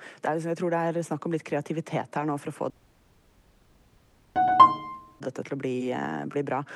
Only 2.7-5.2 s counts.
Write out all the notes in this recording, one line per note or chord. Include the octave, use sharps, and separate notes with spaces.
F#5
F#5
C6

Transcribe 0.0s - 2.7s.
det er, jeg tror det er snakk om litt kreativitet her nå for å få